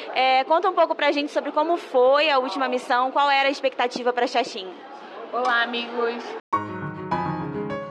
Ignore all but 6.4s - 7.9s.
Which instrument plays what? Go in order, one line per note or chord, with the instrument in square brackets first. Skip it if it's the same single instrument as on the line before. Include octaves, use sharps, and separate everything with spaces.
[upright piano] G#2 A#5 C#6
F#3
D#3
F#3
F2 G#5 B5
D#3
C#3
G#3
C#5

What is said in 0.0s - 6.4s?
é, conta um pouco para a gente sobre como foi a última missão, qual era a expectativa para Xaxim. Olá, amigos,